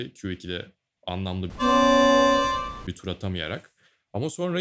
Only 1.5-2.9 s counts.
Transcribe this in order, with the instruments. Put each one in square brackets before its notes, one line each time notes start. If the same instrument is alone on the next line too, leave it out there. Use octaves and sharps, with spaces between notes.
[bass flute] B3 [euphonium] C#4 [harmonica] C5 D5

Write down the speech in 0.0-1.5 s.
Q2'de anlamlı